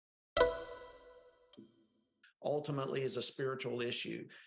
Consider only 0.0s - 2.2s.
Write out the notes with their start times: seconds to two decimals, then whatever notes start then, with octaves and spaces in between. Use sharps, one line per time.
0.37 B4 E5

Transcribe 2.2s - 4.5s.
ultimately is a spiritual issue.